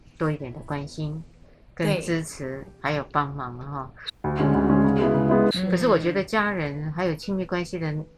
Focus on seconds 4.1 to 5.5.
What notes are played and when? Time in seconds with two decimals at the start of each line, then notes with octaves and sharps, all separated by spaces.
4.24 D2
4.39 D3 G#3 C#4
4.54 D2
4.69 D3 G#3 C#4
4.84 C#3
4.99 G#3 B3 E4
5.14 C#3
5.29 G#3 B3 E4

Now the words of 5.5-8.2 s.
可是我觉得家人还有亲密关系的